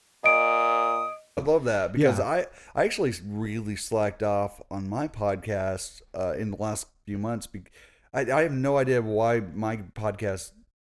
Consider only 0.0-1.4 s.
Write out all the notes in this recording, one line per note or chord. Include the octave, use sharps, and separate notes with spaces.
A#2 D#5 D#6 D7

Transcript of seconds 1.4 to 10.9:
I'd love that because Yeah. I I actually really slacked off on my podcast uh, in the last few months. Be- I, I have no idea why my podcast